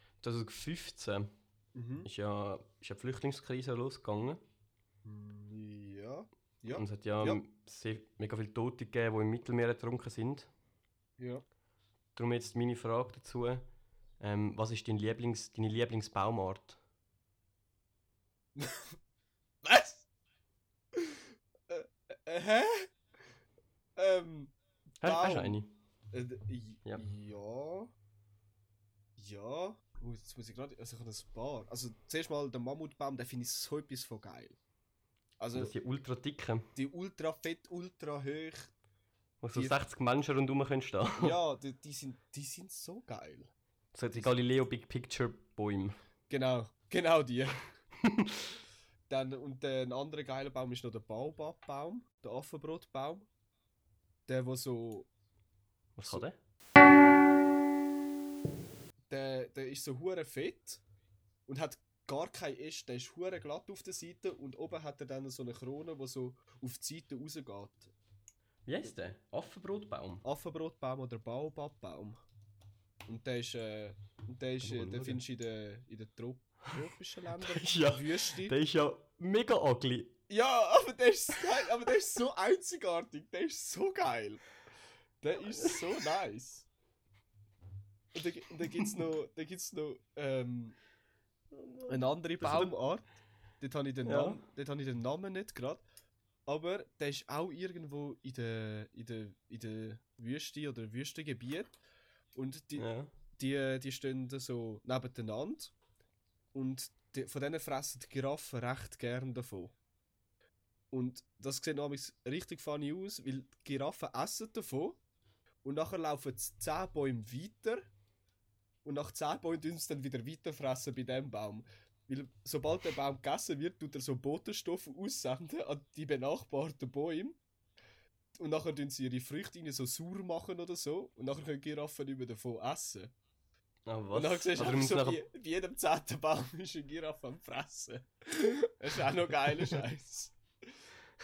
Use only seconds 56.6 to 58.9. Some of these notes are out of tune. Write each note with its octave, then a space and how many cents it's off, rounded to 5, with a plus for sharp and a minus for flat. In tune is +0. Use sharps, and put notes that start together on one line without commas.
D4 -40 F#4 +30